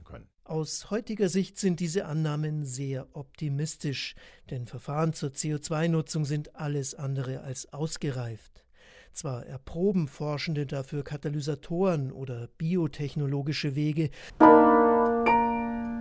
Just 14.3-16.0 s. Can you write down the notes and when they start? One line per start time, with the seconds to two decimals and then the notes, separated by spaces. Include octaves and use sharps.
14.40 A#3 D4 D#4 A5 B5
15.26 A#5 D7